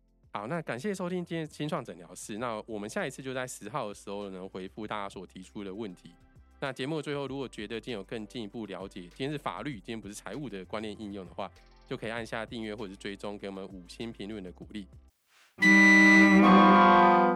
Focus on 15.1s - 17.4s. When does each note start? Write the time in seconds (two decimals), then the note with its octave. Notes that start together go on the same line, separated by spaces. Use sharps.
15.62 G3 D#4 B6
16.43 F3 B3 C#6